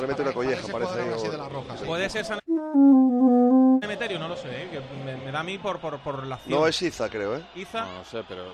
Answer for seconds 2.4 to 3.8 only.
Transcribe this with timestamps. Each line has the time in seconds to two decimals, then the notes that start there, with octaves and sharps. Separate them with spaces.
2.47 E4
2.56 D#4
2.74 C#4
2.92 C4
3.08 B3
3.20 C4
3.26 B3
3.50 C4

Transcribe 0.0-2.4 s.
le mete una colleja, Parece parece. o- de la roja, sí. Puede ser San